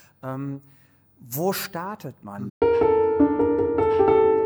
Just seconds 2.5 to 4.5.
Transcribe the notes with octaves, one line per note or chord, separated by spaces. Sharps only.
A#4
A4
D4
A#4
A#4
A4
G4
A4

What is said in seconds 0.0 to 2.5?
Ähm, wo startet man mhm.